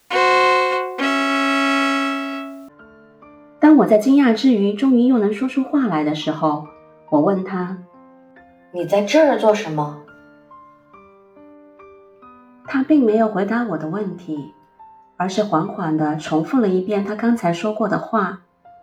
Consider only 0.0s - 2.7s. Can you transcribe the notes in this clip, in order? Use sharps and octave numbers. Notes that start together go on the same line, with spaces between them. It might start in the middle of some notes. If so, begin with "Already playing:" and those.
F#4 C5
C#4 E5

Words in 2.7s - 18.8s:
当我在惊讶之余，终于又能说出话来的时候，我问他：“你在这儿做什么？”他并没有回答我的问题，而是缓缓的重复了一遍他刚才说过的话，